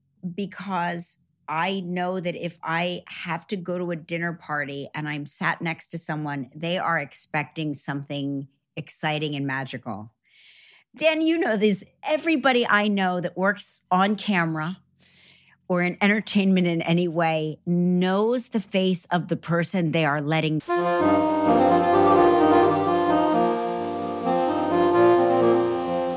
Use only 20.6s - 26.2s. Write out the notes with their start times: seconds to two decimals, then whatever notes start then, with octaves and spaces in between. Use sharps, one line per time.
20.69 F4
20.77 F3
20.84 F4
21.00 G2 D#4
21.24 G2
21.46 F3 A#3
21.58 C4
21.70 F3 F4
21.82 F4
21.92 G2 G4
22.10 G4
22.15 D#3 F4
22.39 G2 D#4
22.51 F4
22.62 G2 G4
22.74 G4
22.86 F3 F4
23.08 F3 D#4
23.32 F3 A#3
23.55 F3
23.78 G2
24.01 F3
24.24 F3 C4
24.47 G2 D#4
24.70 F3 F4
24.94 A#2 F4
25.17 A#2 C4
25.29 C4
25.41 F3 A#3
25.52 C4
25.64 F2
25.87 F3